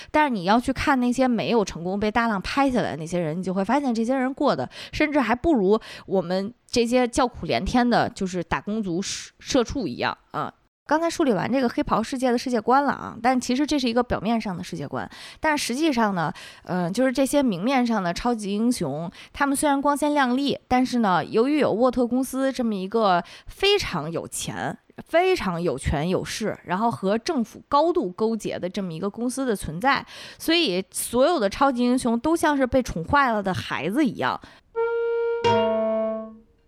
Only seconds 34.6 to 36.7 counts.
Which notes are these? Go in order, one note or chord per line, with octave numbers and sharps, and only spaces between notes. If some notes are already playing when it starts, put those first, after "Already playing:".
A#4
A3 A#4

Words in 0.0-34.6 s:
但是你要去看那些没有成功被大浪拍下来的那些人，你就会发现这些人过的甚至还不如我们这些叫苦连天的，就是打工族、社社畜一样啊。刚才梳理完这个黑袍世界的世界观了啊，但其实这是一个表面上的世界观，但实际上呢，嗯、就是这些明面上的超级英雄，他们虽然光鲜亮丽，但是呢，由于有沃特公司这么一个非常有钱。非常有权有势，然后和政府高度勾结的这么一个公司的存在，所以所有的超级英雄都像是被宠坏了的孩子一样。